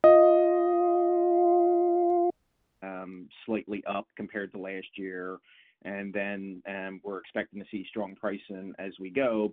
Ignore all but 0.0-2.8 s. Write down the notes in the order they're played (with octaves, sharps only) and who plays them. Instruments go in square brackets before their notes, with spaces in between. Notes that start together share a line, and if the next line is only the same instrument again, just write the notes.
[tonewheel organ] F4 [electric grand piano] D#5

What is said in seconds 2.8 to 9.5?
slightly up compared to last year. Um, we're expecting to see strong pricing as we go.